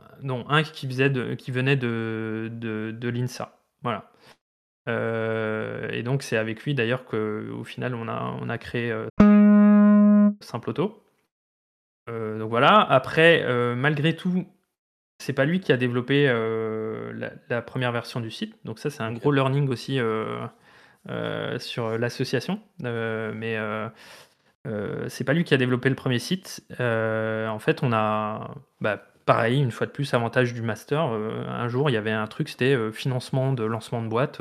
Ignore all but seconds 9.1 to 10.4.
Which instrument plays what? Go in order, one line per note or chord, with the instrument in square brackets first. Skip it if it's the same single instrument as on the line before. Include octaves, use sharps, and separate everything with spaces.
[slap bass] G#3